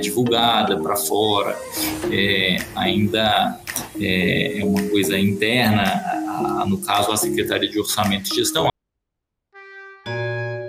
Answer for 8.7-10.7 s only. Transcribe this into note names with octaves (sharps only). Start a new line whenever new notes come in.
G4
A#2 F#4 D5 G#5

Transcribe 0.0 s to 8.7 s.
divulgada para fora, é, ainda é, é, uma coisa interna a, no caso, a Secretaria de Orçamento e Gestão.